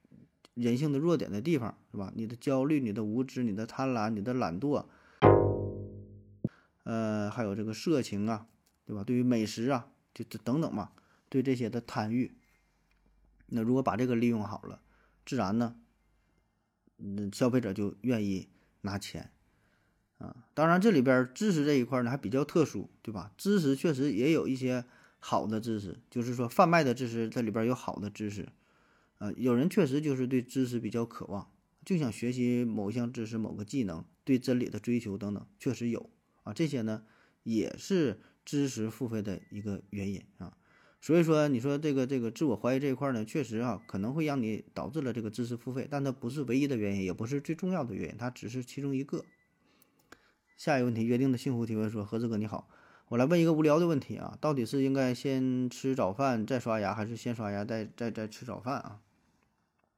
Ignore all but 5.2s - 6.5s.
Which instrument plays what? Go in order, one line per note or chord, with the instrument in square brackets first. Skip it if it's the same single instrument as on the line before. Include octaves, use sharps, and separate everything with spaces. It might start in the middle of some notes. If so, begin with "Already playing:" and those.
[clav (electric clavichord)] G1 G#2 G#3 G#4 G5